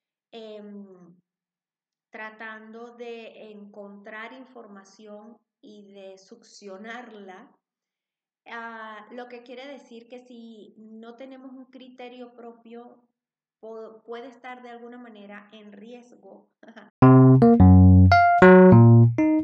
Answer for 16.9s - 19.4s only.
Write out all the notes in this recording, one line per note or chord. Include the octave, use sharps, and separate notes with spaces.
C3
A#3
F#2
F5
F#3
A#2
D#4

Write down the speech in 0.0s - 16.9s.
em, tratando de encontrar información y de succionarla. Ah, lo que quiere decir que si no tenemos un criterio propio, puede estar de alguna manera en riesgo